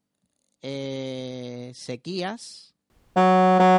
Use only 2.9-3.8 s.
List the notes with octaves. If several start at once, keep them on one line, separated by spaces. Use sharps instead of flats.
F#3
F#3